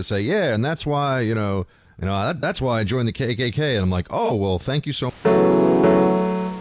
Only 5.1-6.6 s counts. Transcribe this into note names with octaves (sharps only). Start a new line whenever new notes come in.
C#3 E3 F#3 A3 B3 F#4
F#3 A3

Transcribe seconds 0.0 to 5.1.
to say, yeah, and that's why you know you know that, that's why I joined the KKK. And I'm like, oh well, thank you so